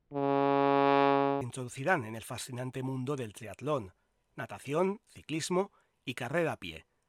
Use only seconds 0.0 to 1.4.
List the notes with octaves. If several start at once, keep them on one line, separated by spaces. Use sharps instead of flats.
C#3